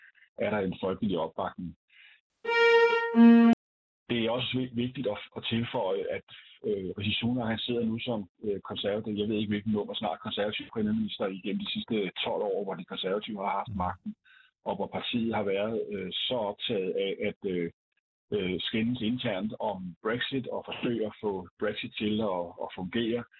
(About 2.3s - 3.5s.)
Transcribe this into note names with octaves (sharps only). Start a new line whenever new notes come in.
A#4
A#3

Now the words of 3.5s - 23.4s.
Det er også vigtigt at, at tilføje, at øh, Rishi Sunak, han sidder nu som øh, konservativ, jeg ved ikke hvilken nummer, snart konservativ premierminister igennem de sidste 12 år, hvor de konservative har haft magten, og hvor partiet har været øh, så optaget af at øh, øh, skændes internt om Brexit og forsøge at få Brexit til at, at fungere,